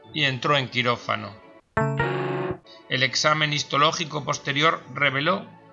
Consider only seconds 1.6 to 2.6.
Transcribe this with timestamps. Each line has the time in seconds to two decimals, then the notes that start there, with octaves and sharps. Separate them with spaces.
1.77 C#3 A3 A#5
2.00 E3 F#3 A#4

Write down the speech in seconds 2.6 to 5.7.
El examen histológico posterior reveló